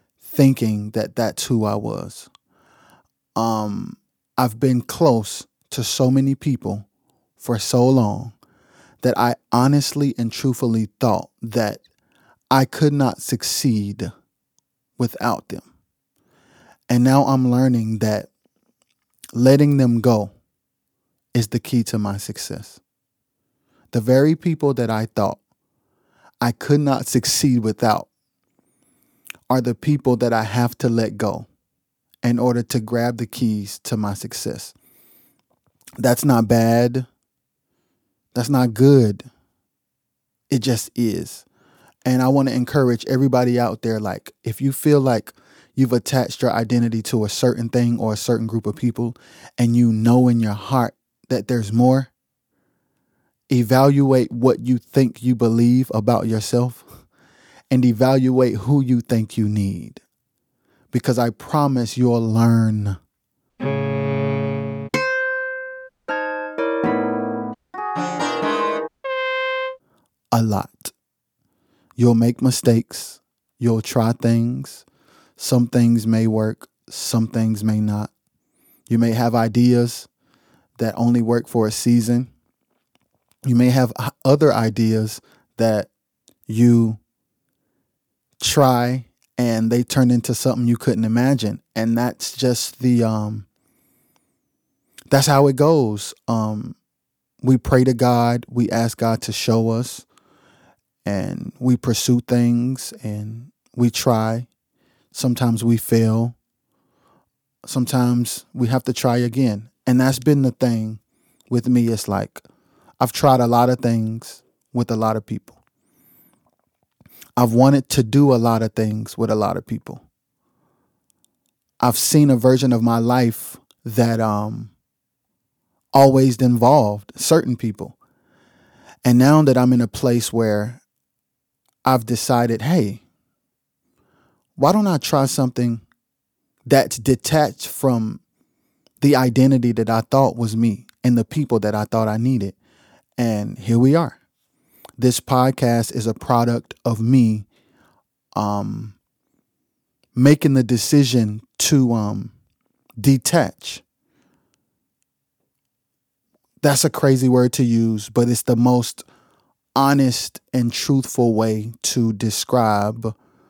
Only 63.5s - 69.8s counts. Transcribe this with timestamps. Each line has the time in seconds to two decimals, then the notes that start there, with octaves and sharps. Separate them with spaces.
63.60 A2 C#3
64.94 C5
66.08 D#4 C5 A5 F6 G#6
66.58 E4 A#4 C#5 D5
66.84 A2 B3 D#4 B5
67.74 F#4 G#4
67.95 D3 F3 D4
68.19 B2 D#3 E3 D4 D#4 A#4
68.42 G#3 A3 D4
69.05 C5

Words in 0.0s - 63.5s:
thinking that that's who I was. Um I've been close to so many people for so long that I honestly and truthfully thought that I could not succeed without them. And now I'm learning that letting them go is the key to my success. The very people that I thought I could not succeed without are the people that I have to let go in order to grab the keys to my success. That's not bad. That's not good. It just is. And I want to encourage everybody out there like, if you feel like you've attached your identity to a certain thing or a certain group of people, and you know in your heart that there's more, evaluate what you think you believe about yourself and evaluate who you think you need because I promise you'll learn